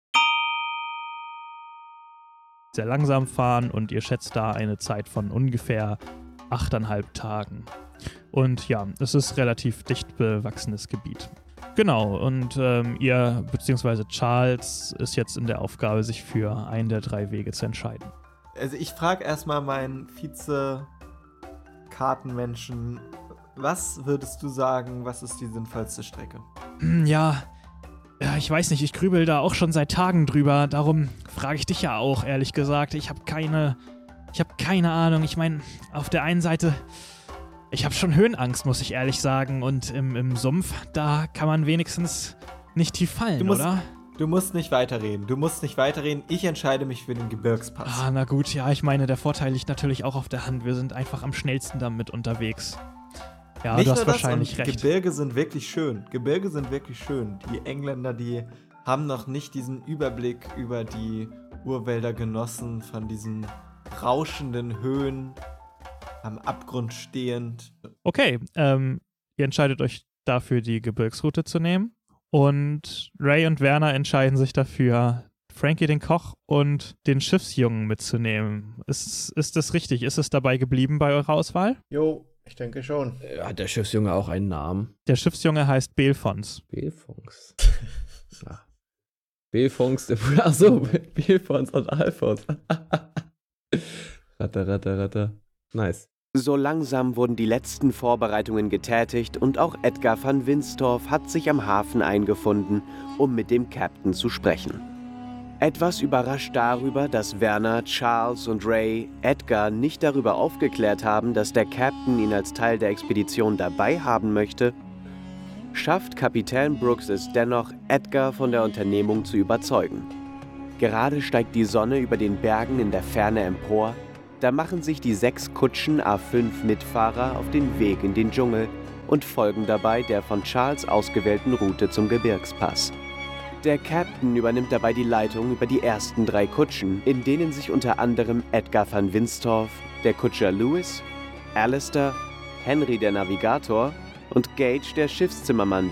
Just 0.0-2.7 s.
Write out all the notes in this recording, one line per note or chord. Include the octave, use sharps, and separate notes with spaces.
A#5 D#6 D7 D#7 G7